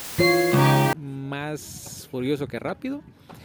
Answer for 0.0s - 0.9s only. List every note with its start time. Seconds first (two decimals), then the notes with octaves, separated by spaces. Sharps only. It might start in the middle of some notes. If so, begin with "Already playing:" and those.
0.18 E3 F4 C#5 C7
0.53 C#2 C#3 D#4 G4